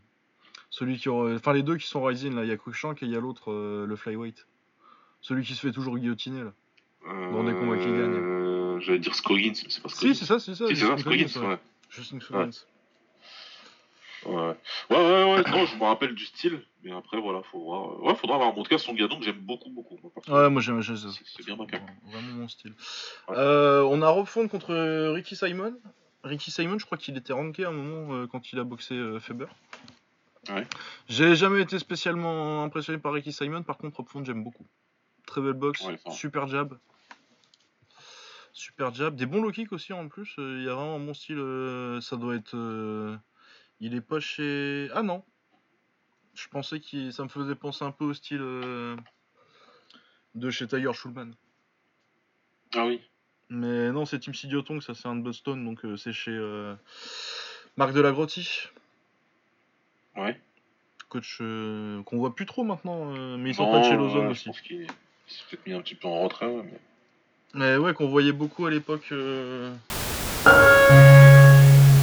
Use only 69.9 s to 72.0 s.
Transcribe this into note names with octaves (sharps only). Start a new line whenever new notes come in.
C#5 F6
C#3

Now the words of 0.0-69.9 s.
Celui qui. aurait- Enfin, les deux qui sont rising là, il y a Cruikshank et il y a l'autre, le flyweight. Celui qui se fait toujours guillotiner là. dans des combats qui gagnent. Euh, J'allais dire Scoggins, mais c'est pas Si, Scoggins. c'est ça, c'est ça. Si, c'est ça, Scoggins, ouais. Justin Scoggins. Ouais, ouais, ouais, ouais, non, je me rappelle du style, mais après, voilà, faut voir. euh, Ouais, faudra voir. En tout cas, son gadon que j'aime beaucoup, beaucoup. moi. Ouais, moi j'aime ça. C'est- c'est bien macaque. Vraiment mon style. Ouais. Euh, on a Robfond contre euh, Ricky Simon. Ricky Simon, je crois qu'il était ranké à un moment euh, quand il a boxé euh, Faber. Ouais. J'ai jamais été spécialement impressionné par Ricky Simon, par contre Robfond j'aime beaucoup. Très belle boxe, Ouais, super jab. Super jab, des bons low kicks aussi en plus, euh, il y a vraiment un bon style, euh, ça doit être... euh, il est pas chez... Ah non Je pensais que ça me faisait penser un peu au style de chez Tiger Schulman. Ah oui. Mais non, c'est Tim Sidiotong, ça c'est un de Boston, donc euh, c'est chez euh, Marc Delagrotti, Ouais. coach euh, qu'on voit plus trop maintenant, mais il Non, s'entraîne chez Lozone ouais, aussi. Je pense s'est peut-être mis un petit peu en retrait, ouais, mais. Mais ouais, qu'on voyait beaucoup à l'époque, euh,